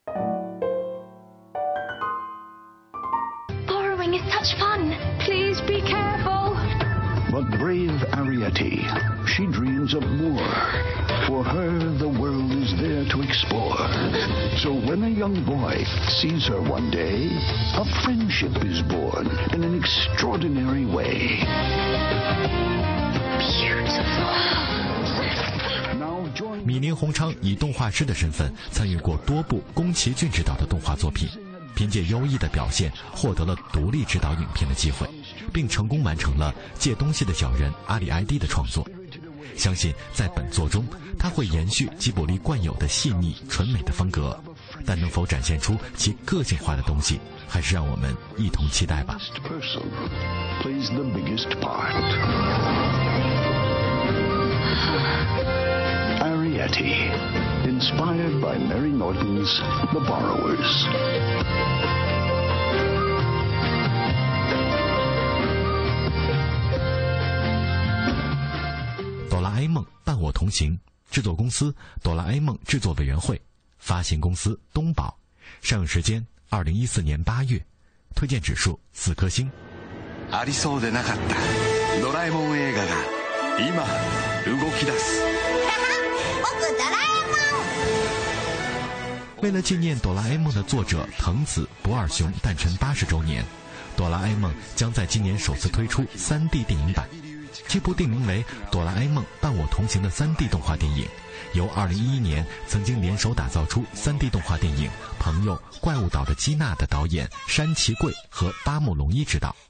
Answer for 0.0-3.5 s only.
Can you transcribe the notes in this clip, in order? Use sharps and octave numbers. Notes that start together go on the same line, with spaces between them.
D#5
A2 F#3 D5 F#5
C5
D5 F#5
G6
F#6
C6 D#6
D6
C6
A#5 D6